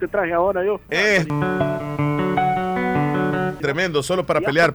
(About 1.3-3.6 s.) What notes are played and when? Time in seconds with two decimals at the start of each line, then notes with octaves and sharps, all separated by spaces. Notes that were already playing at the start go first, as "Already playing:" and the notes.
Already playing: D3
1.42 F#3
1.60 D3 E5
1.80 D3
1.99 D3
2.19 F#3
2.37 F#3 F#5
2.57 F#3
2.76 B3
2.95 D3
3.14 F#3
3.33 F#3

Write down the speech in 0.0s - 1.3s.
te traje ahora yo. Es